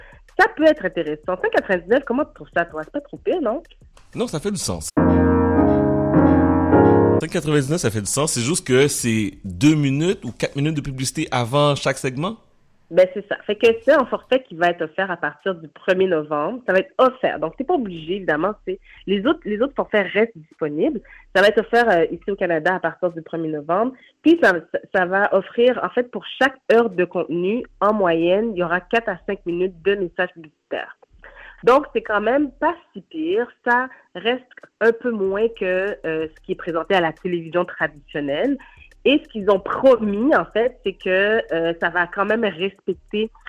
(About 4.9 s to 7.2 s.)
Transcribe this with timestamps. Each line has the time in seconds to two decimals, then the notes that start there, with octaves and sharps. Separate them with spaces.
4.97 F2 D#3 A#3
5.55 C#2 C#3 G#3 D#4
6.13 F2 D#3 C#4
6.72 G#2 F3 G#3 C#4 A#4